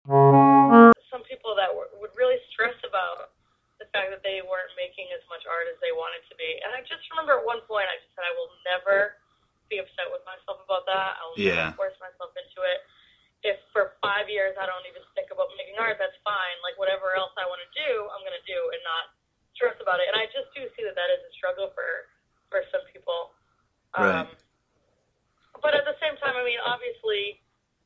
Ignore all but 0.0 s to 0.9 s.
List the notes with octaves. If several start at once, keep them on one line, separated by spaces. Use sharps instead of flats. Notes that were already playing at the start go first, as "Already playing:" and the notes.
C#3
C#4
A#3